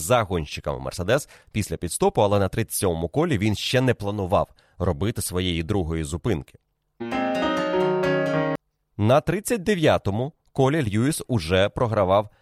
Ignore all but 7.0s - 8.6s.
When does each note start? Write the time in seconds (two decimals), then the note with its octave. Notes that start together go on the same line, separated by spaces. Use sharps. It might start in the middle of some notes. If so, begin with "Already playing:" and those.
Already playing: A#2
7.11 G#3 C4
7.35 F#3
7.42 D#4
7.57 F3
7.73 F#3
7.80 D#3
8.03 D#3 C#4
8.26 C#3
8.34 D#3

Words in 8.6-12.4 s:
На 39-му колі Льюіс уже програвав